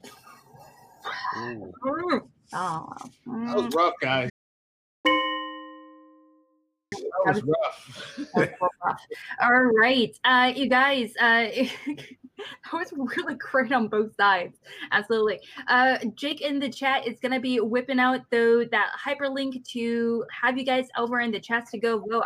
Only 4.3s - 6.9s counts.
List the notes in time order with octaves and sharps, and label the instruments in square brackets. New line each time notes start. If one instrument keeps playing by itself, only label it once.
[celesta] D#4 C5 C6 A#6 C#7 F#7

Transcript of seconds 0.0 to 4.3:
Ooh. Oh, that was rough, guys.